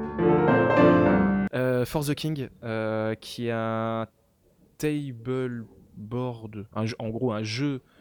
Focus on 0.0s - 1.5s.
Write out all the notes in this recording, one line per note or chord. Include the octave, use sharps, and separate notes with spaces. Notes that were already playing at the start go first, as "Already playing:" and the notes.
Already playing: D2
D3 F3
A4
A#4
A#2 C4 C5
C5
F3 A3 C4 D4 D5
C2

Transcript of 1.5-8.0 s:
For the King, qui est un table board, un en gros un jeu